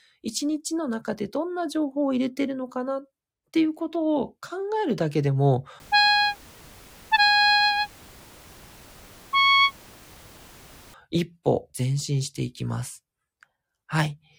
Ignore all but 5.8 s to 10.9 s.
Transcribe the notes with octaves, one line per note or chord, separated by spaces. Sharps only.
G#5
A5
G#5
C#6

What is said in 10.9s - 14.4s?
一歩前進していきます。はい。